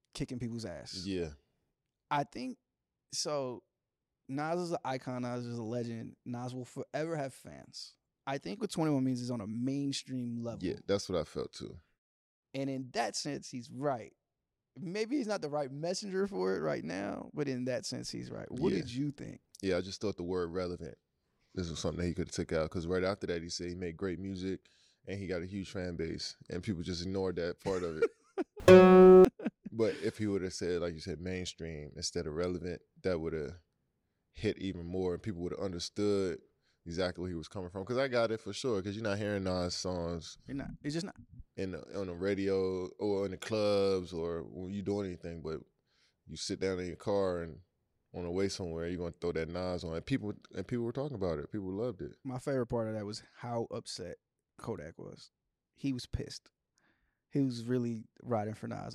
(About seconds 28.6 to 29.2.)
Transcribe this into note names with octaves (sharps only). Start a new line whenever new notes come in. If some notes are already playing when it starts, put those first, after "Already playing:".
F#3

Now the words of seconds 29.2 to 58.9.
but if he would have said like you said mainstream instead of relevant, that would have hit even more and people would have understood exactly where he was coming from. Because I got it for sure. Because you're not hearing Nas songs You're not. It's just not. in the, on the radio or in the clubs or when you doing anything, but you sit down in your car and on the way somewhere, you're gonna throw that Nas on. And people and people were talking about it. People loved it. My favorite part of that was how upset Kodak was. He was pissed. He was really riding for Nas.